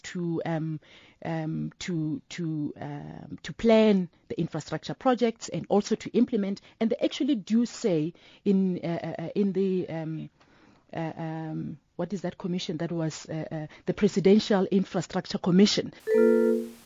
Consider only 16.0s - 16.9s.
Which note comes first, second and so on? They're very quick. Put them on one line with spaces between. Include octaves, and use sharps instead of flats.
A4 B4 A#3 F4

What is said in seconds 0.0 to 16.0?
to um, um, to to um, to plan the infrastructure projects and also to implement, and they actually do say in uh, uh in the um, uh, um, what is that commission that was uh, uh, the Presidential Infrastructure Commission.